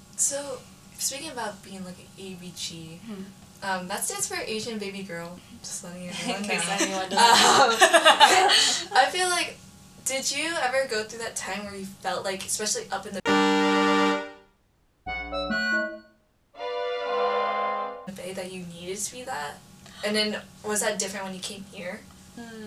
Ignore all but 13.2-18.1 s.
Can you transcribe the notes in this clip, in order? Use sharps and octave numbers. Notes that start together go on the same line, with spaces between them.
G3 D4 A#4
A#1 F#5
C#5 E5 F#5 E6
A3 F#6
E4 D#5
B4 D5 F5
G#3 C4 C6